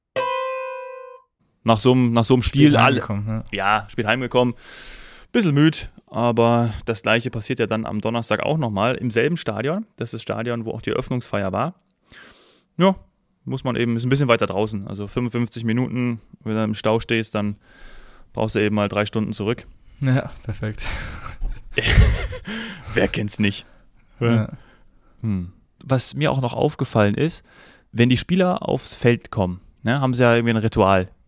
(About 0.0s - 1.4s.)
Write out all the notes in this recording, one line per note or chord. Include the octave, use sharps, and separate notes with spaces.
B4 C5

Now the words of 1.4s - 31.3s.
nach so einem, nach so einem Spiel, alle, ja. ja, spät heimgekommen. Bisschen müde, aber das gleiche passiert ja dann am Donnerstag auch nochmal im selben Stadion. Das ist das Stadion, wo auch die Eröffnungsfeier war. Ja, muss man eben, ist ein bisschen weiter draußen. Also 55 Minuten, wenn du im Stau stehst, dann brauchst du eben mal drei Stunden zurück. Ja, perfekt. Wer kennt's nicht? Ja. Hm. Was mir auch noch aufgefallen ist, wenn die Spieler aufs Feld kommen, ne, haben sie ja irgendwie ein Ritual.